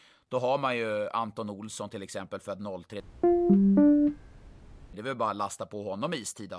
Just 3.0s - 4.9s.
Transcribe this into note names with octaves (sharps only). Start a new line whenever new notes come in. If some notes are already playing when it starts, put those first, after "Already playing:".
F4
G3
D4